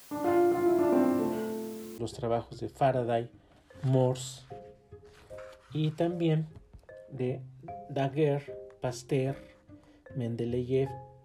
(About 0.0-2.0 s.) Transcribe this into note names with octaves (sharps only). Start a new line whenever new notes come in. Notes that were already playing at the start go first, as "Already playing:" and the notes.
D4
F4
F4
E4
D4
C4
A3